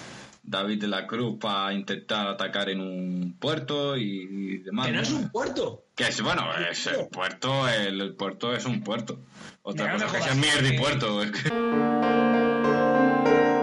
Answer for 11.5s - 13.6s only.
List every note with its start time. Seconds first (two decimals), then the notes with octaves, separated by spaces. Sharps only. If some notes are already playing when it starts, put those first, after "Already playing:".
Already playing: A3 A#3
11.72 D3
12.02 A#3 C5
12.34 A#3
12.64 D3 C5
12.95 C4
13.25 D3 A#4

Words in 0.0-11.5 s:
David de la Cruz para intentar atacar en un puerto y, demás. Que no es un puerto. Que es, bueno, es el puerto, el, el puerto es un puerto. Otra no cosa que es jodas, mierda y puerto.